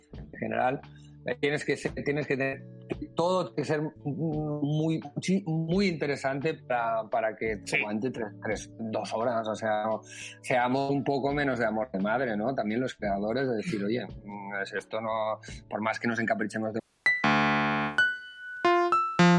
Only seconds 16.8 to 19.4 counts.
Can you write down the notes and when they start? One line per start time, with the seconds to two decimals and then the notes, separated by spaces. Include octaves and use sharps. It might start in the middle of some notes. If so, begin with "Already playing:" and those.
17.06 B6
17.24 D2
17.98 F#6
18.65 F4
18.92 E6
19.19 F3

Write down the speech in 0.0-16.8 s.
en general. Tienes que tienes que tener todo tiene que ser muy, muy interesante para, para que aguante tres, tres, dos horas. O sea, seamos un poco menos de amor de madre, ¿no? También los creadores de decir, oye, mm, esto no, por más que nos encaprichemos de